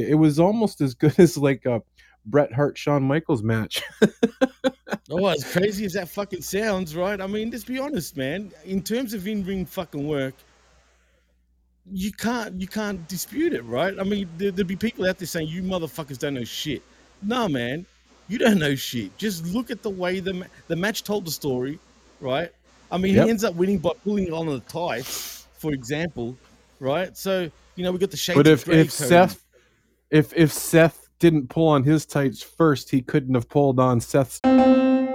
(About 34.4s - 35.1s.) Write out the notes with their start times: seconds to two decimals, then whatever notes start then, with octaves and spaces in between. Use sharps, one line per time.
34.44 C4
34.58 C4